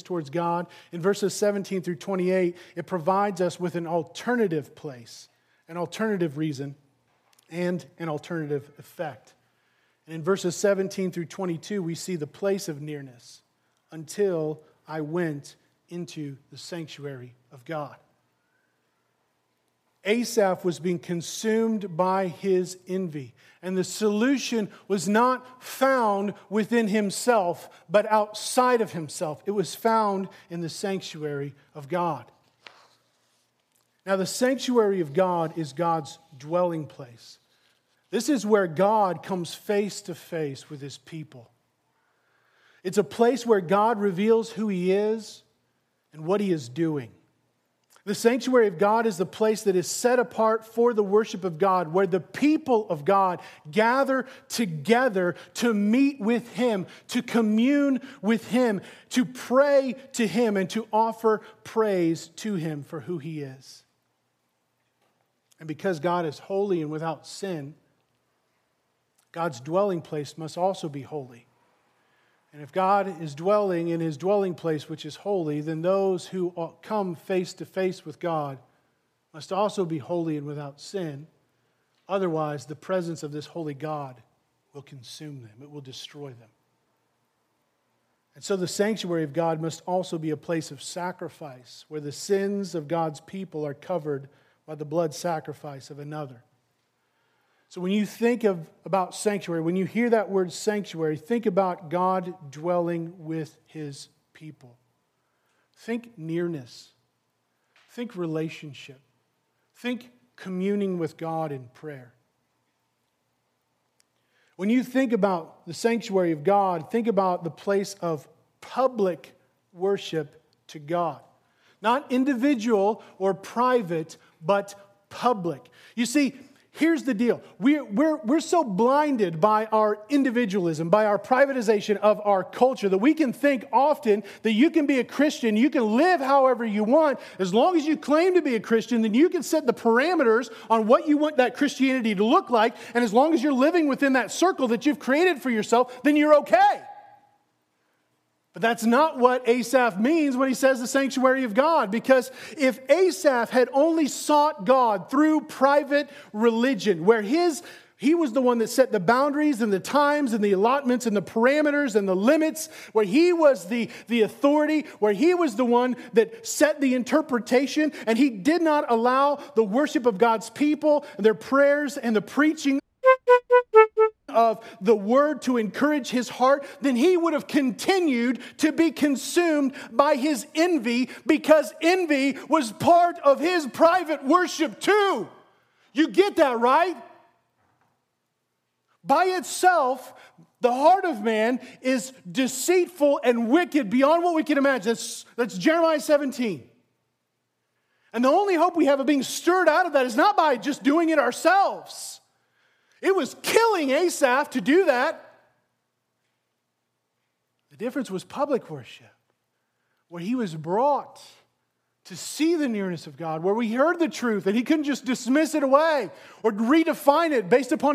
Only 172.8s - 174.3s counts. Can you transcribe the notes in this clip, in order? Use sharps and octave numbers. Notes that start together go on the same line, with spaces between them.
C5
B4
B4
A4
A4